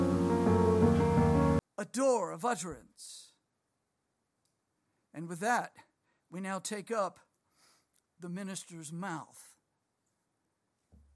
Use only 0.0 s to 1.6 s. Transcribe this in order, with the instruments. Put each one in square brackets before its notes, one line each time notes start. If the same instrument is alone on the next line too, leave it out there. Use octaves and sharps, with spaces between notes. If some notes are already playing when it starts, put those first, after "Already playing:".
Already playing: [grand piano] F#2 F3 C4 C#4
F3 A#3
A#3
F#2 A3
A3
D#2 A#3
A#3
D#2
C#4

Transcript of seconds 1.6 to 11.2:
a door of utterance. And with that, we now take up the minister's mouth.